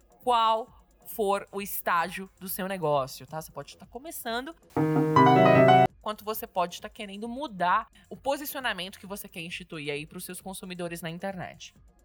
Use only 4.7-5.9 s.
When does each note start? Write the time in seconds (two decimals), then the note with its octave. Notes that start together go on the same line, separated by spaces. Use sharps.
4.77 D#3
4.96 D#3
5.16 C3 B5
5.26 F#5
5.35 F#3 E5
5.45 D#5
5.55 C3 E5
5.68 F#5